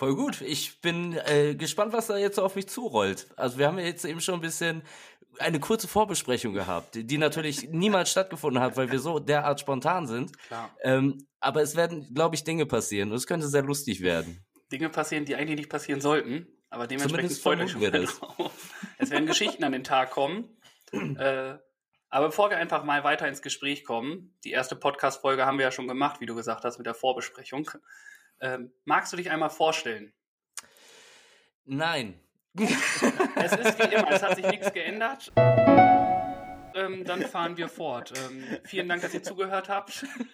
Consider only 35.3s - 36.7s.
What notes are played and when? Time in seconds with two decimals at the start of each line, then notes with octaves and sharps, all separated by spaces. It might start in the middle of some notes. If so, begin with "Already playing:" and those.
35.37 B2 E5
35.57 E5
35.67 F#3 C#4 E4
35.77 F#5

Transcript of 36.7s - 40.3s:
Ähm, dann fahren wir fort. Ähm, vielen Dank, dass ihr zugehört habt.